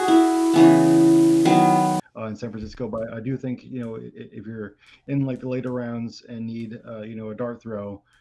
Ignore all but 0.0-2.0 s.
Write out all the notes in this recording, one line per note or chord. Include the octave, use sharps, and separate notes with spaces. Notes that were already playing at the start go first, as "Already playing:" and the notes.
Already playing: F#4 G#4
E4
C#3 E3 B3
D#3 F#3 B3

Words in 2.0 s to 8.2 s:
uh, in San Francisco. But I do think you know if you're in like the later rounds and need uh, you know a dart throw,